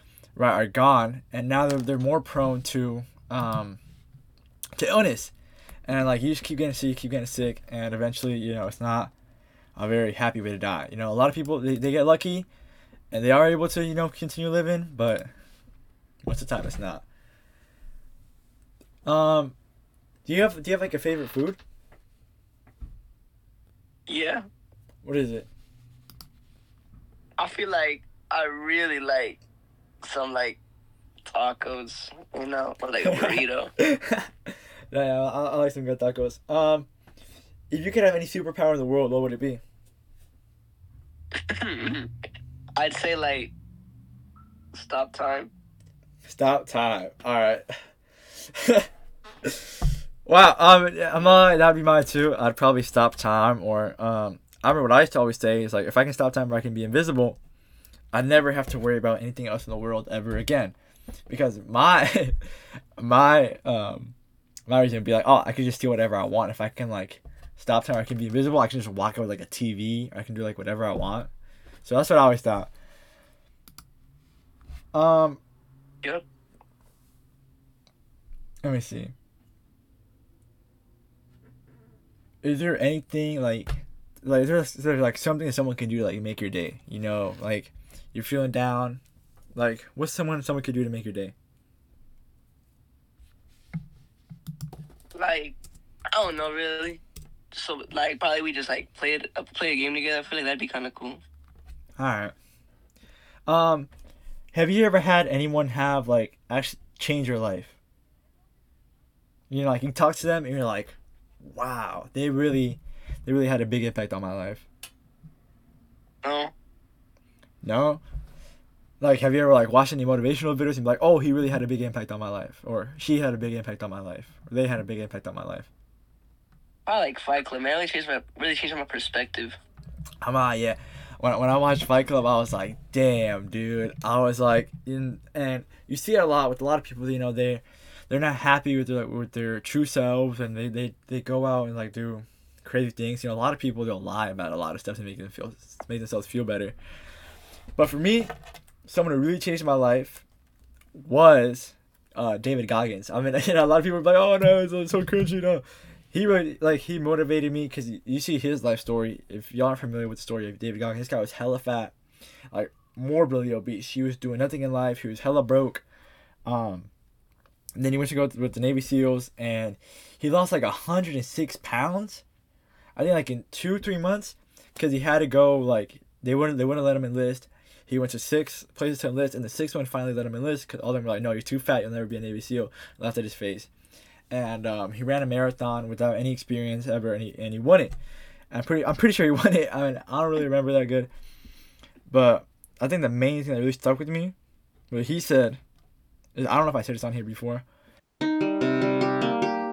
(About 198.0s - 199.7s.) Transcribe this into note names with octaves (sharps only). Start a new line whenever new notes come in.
D#4
G3
C3
G3
G4
A#3
G4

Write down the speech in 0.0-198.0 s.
right, are gone, and now they're, they're more prone to um to illness, and like you just keep getting sick, keep getting sick, and eventually, you know, it's not a very happy way to die. You know, a lot of people they, they get lucky, and they are able to you know continue living, but most of the time it's not. Um, do you have do you have like a favorite food? Yeah. What is it? I feel like I really like some like tacos, you know, or like a burrito. yeah, yeah, I, I like some good tacos. Um, if you could have any superpower in the world, what would it be? I'd say like stop time. Stop time. All right. wow. Um, I'm not, that'd be mine too. I'd probably stop time, or um, I remember what I used to always say is like, if I can stop time, or I can be invisible, I never have to worry about anything else in the world ever again, because my my um my reason would be like, oh, I could just do whatever I want if I can like stop time. I can be invisible. I can just walk out with like a TV. Or I can do like whatever I want. So that's what I always thought. Um. Yep. Let me see. Is there anything like, like is there, is there like something that someone can do to like make your day? You know, like you're feeling down. Like what's someone someone could do to make your day? Like I don't know really. So like probably we just like play it uh, play a game together. I feel like that'd be kind of cool. All right. Um, have you ever had anyone have like actually change your life? You know, like you talk to them and you're like, wow, they really, they really had a big impact on my life. No. No. Like, have you ever like watched any motivational videos and be like, oh, he really had a big impact on my life, or she had a big impact on my life, or they had a big impact on my life? I like Fight Club, man. It really changed my really changed my perspective. I'm uh, yeah. when, when I watched Fight Club, I was like, damn, dude. I was like, in and you see it a lot with a lot of people. You know, they they're not happy with their with their true selves, and they they, they go out and like do crazy things. You know, a lot of people they'll lie about a lot of stuff to make them feel make themselves feel better. But for me, someone who really changed my life was uh, David Goggins. I mean, you know, a lot of people are like, "Oh no, it's so cringy." No, he really like he motivated me because you see his life story. If y'all aren't familiar with the story of David Goggins, this guy was hella fat, like morbidly obese. He was doing nothing in life. He was hella broke. Um, and then he went to go with the Navy SEALs, and he lost like hundred and six pounds. I think like in two three months, because he had to go like they wouldn't they wouldn't let him enlist. He went to six places to enlist, and the sixth one finally let him enlist because all of them were like, "No, you're too fat. You'll never be a Navy SEAL." Laughed at his face and um, he ran a marathon without any experience ever, and he and he won it. I'm pretty I'm pretty sure he won it. I mean, I don't really remember that good, but I think the main thing that really stuck with me, what he said, I don't know if I said this on here before,